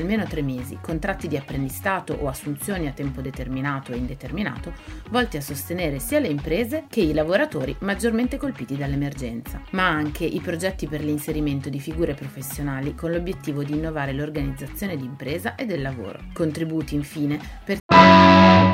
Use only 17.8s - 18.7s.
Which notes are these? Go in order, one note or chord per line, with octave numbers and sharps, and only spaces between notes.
F#2 E4 E5 B5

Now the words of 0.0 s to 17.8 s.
almeno tre mesi, contratti di apprendistato o assunzioni a tempo determinato e indeterminato, volti a sostenere sia le imprese che i lavoratori maggiormente colpiti dall'emergenza, ma anche i progetti per l'inserimento di figure professionali con l'obiettivo di innovare l'organizzazione di impresa e del lavoro. Contributi infine per